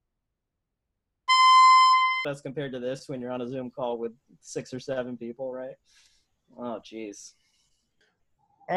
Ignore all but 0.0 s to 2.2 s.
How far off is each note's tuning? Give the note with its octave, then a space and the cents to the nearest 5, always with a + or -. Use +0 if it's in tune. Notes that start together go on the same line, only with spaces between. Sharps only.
C6 -20